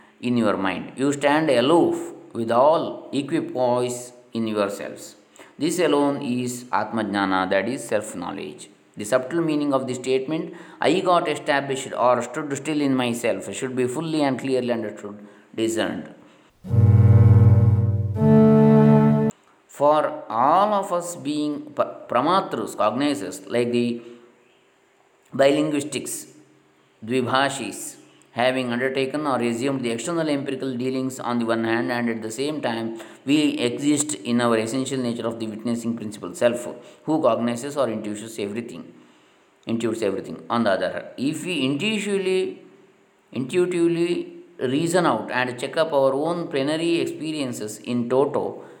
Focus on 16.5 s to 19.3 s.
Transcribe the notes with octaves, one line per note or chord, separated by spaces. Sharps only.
G2 A#2
D3 A3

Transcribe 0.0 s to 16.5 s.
in your mind. You stand aloof with all equipoise in yourselves. This alone is Atmajnana, that is self knowledge. The subtle meaning of the statement, I got established or stood still in myself, should be fully and clearly understood, discerned.